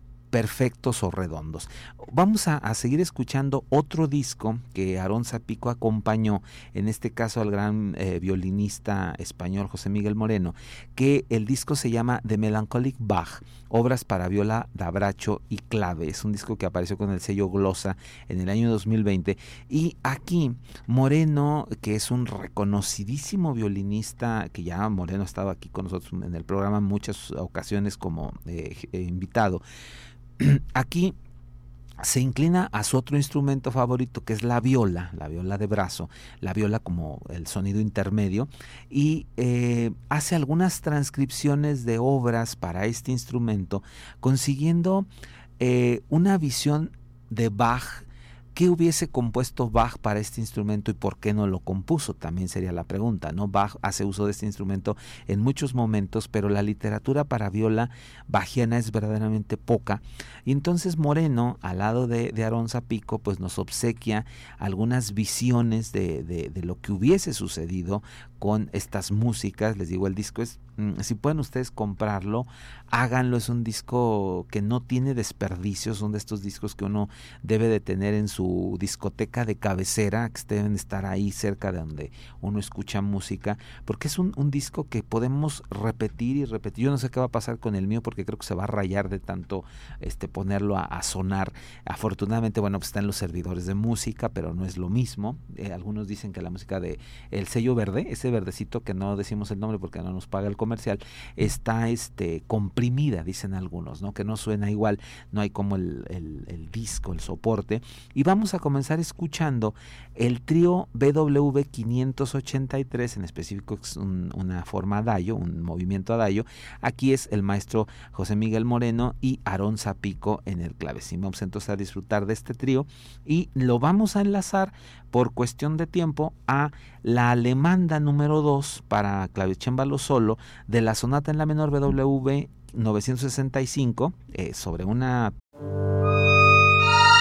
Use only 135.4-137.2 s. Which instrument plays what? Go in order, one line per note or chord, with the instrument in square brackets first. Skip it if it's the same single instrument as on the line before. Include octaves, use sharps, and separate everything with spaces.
[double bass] G2 D3
[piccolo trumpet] D#6
[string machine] A#5 F6